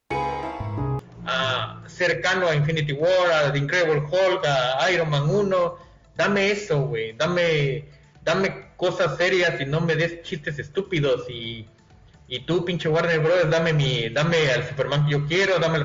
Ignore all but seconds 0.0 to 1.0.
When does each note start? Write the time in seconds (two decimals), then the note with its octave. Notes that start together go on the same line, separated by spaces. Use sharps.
0.10 C#2 C4 D#4 G#4 B4 G#5 C#7
0.28 A#4 D#5
0.43 C#4 E4 F5 A5
0.60 G#2
0.77 C2 C3 D4 G#4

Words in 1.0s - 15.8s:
uh, cercano a Infinity War, a The Incredible Hulk, a Iron Man 1, dame eso, güey, dame, dame cosas serias y no me des chistes estúpidos y y tú, pinche Warner Bros., dame mi, dame al Superman que yo quiero, dame al